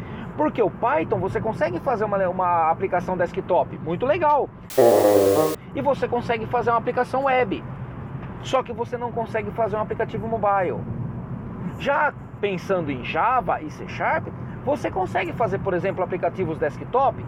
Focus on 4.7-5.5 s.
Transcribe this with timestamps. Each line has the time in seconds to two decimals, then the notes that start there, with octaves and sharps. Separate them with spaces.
4.78 C3
4.81 A#2
4.92 G#2
5.04 G#2
5.14 G2
5.26 G2
5.37 D#3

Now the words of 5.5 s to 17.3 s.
E você consegue fazer uma aplicação web. Só que você não consegue fazer um aplicativo mobile. Já pensando em Java e C Sharp, você consegue fazer, por exemplo, aplicativos desktop?